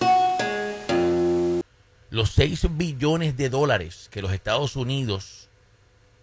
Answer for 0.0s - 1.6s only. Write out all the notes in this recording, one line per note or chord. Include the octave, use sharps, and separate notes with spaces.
F#4
G#3
F2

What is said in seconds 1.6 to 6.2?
Los 6 billones de dólares que los Estados Unidos